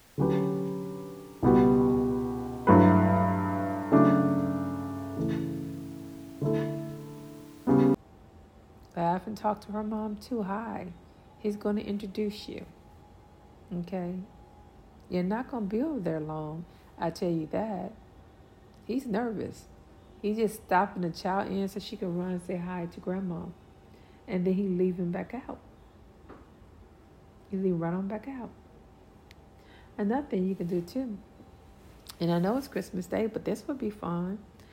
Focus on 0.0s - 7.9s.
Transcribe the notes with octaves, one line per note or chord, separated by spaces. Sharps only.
D3 F#3 C#4 G4 B4
C#2 B2 G3 B3 F#4
G2 F#3 A3 E4 B4
C#3 F#3 A3 D4
C#3 E3 A3
D3 A3 E4 A4
C#3 G3 B3